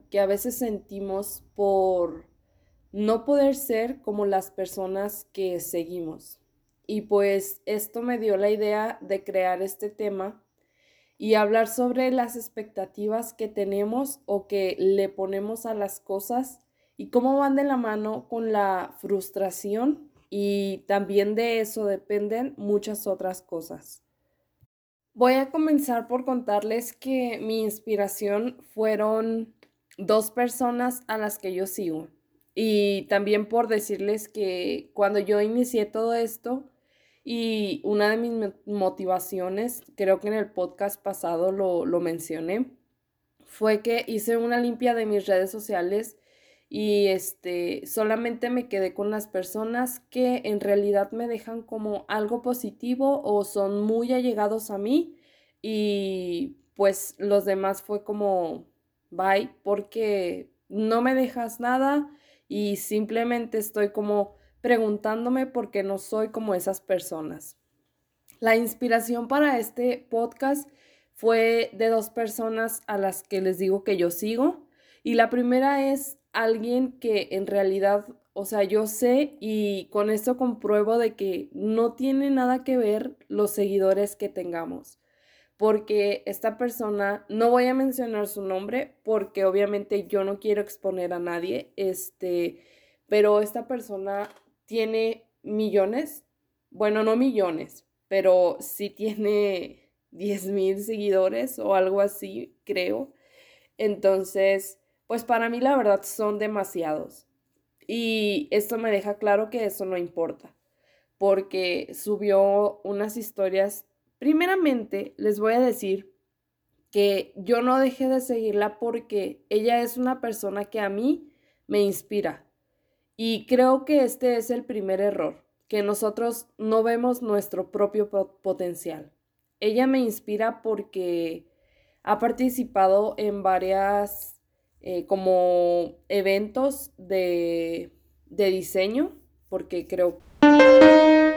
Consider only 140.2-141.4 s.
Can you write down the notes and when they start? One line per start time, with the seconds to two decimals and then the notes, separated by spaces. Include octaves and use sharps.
140.43 D4
140.59 C5
140.81 D#4